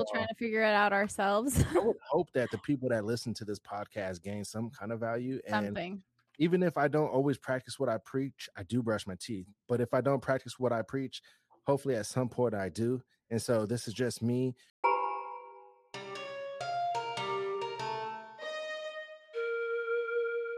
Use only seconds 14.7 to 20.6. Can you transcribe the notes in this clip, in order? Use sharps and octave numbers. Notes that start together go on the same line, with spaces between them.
G4 B4 G#5 A#5 B5
G3
C#5
F5
A#4
G3
A#4
A3
D#5
A#4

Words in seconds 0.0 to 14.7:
all, trying to figure it out ourselves. I would hope that the people that listen to this podcast gain some kind of value. And Something. even if I don't always practice what I preach, I do brush my teeth. But if I don't practice what I preach, hopefully at some point I do. And so this is just me